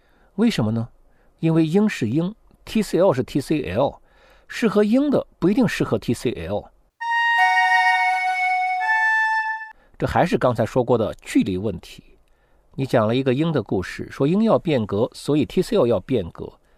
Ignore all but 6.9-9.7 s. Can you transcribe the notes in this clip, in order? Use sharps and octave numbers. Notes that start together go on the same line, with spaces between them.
A#5
F#5
A5